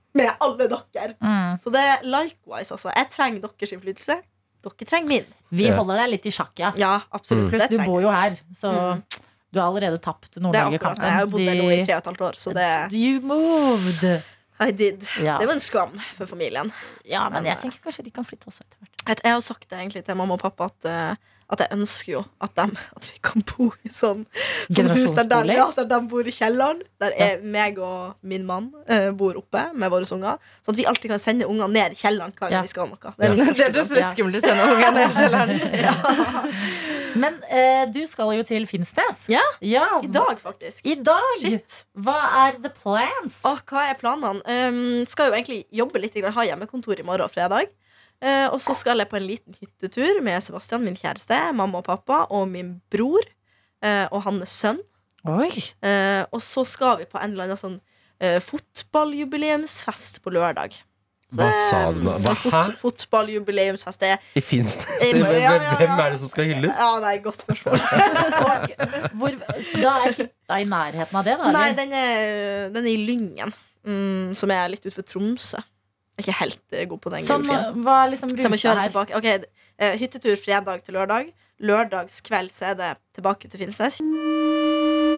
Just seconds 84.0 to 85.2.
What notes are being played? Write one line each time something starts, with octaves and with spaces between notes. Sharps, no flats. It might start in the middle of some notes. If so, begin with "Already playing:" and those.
Already playing: D#4
D5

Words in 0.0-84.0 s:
med alle dere. Mm. Så det er likewise, altså. Jeg trenger deres innflytelse. Dere trenger min. Vi holder deg litt i sjakk, ja. Ja, absolutt. Mm. Pluss du bor jo her, så Mm. du har allerede tapt akkurat. Jeg Nord-Norge-kampen. har bodd der nå i tre og et halvt år, så det You moved! I did. Ja. Det var en skam for familien. ja, men Men, jeg tenker kanskje de kan flytte også etter hvert. Jeg, har sagt det egentlig til mamma og pappa at, eh, at jeg ønsker jo at, dem, at vi kan bo i sånn, sånn hus der, de, ja, der de bor i kjelleren. Der er meg og min mann uh, bor oppe med våre unger. Sånn at vi alltid kan sende ungene ned i kjelleren hver gang Ja. vi skal ha noe. Det er ja. Det er det som er skummelt å sende ungene ned i kjelleren. Men uh, du skal jo til Finnsnes. Ja, ja. I dag, faktisk. I dag. Shit. Hva er the plans? Åh, hva er planene? Um, skal jo egentlig jobbe litt, grann, ha hjemmekontor i morgen og fredag. Eh, og så skal jeg på en liten hyttetur med Sebastian, min kjæreste, mamma og pappa og min bror uh, og hans sønn. Oi. Eh, og så skal vi på en eller annen sånn eh, fotballjubileumsfest på lørdag. Så Hva sa du nå? Hva, fot. Fotballjubileumsfest det er I Finnsnes? Ja, Hvem, ja, ja, ja. hvem er det som skal hylles? Ja, nei, godt spørsmål. Og hvor, da er hytta i nærheten av det, da? nei, den er, den er i Lyngen, mm, som er litt utenfor Tromsø. Er ikke helt eh, god på den Sånn, geografien. hva er liksom Så jeg må kjøre her? tilbake. Ok, eh, Hyttetur fredag til lørdag. Lørdagskveld så er det tilbake til Finnsnes.